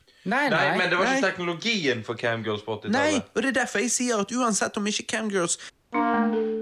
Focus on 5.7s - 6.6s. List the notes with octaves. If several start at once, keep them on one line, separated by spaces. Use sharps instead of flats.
A#3 D4
A3
A4